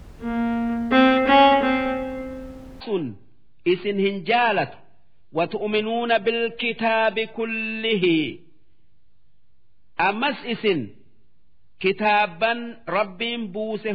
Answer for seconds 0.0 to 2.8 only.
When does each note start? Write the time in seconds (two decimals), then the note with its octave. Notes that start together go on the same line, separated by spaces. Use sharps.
0.21 A#3
0.92 C4
1.27 C#4
1.62 C4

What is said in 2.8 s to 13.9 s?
sun isin hin jaalatu watu'minuuna bilkitaabi kullihi ammas isin kitaabban rabbiin buuse